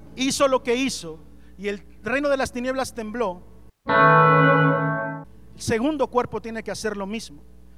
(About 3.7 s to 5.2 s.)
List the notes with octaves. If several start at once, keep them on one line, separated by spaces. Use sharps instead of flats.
D#3 A3 C#4 B4